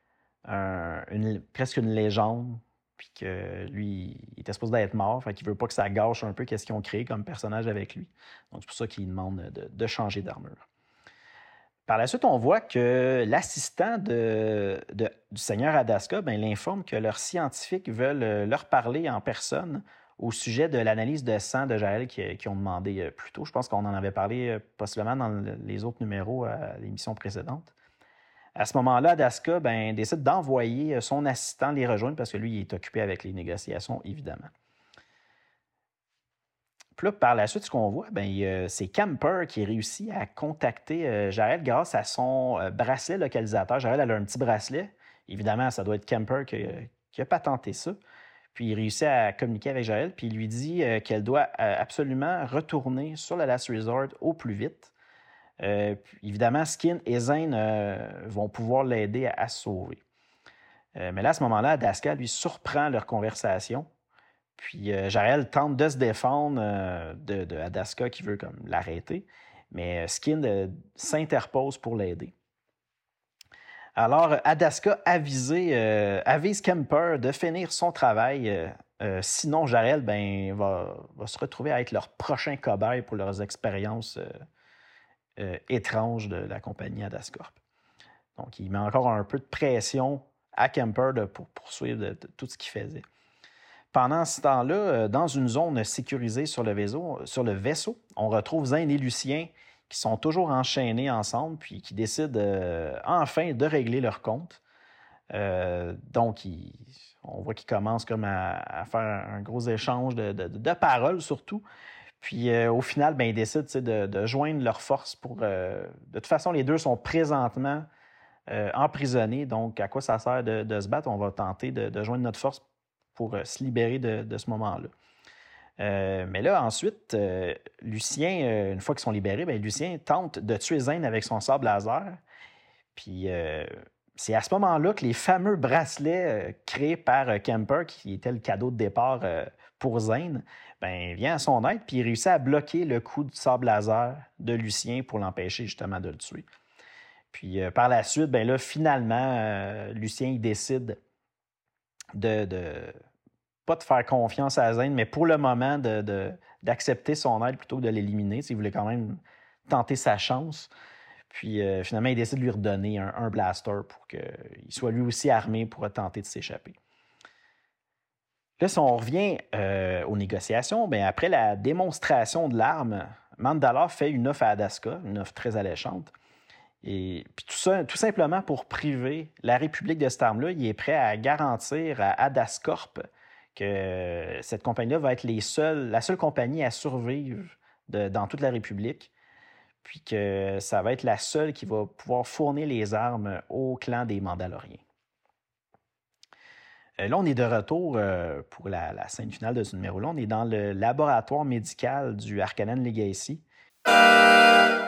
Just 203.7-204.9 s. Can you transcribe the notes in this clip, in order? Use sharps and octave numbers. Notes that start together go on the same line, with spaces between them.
G3 A#3 D#4 B4 E5 F5